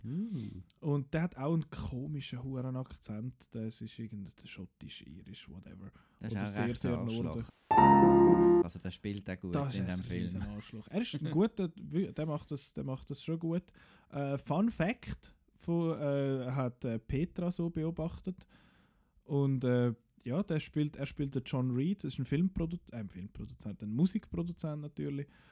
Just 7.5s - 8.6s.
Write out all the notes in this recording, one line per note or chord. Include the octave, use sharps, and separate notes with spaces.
A5
C#2 A#5
F3
F3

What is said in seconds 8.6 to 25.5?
Also der spielt auch gut Das in dem ein Film. riesen Arschloch. Er ist ein guter, der macht das, der macht das schon gut. Äh, Fun Fact von, äh, hat äh, Petra so beobachtet und äh, ja, der spielt, er spielt den John Reed, das ist ein Filmproduzent, äh, ein Filmproduzent, ein Musikproduzent natürlich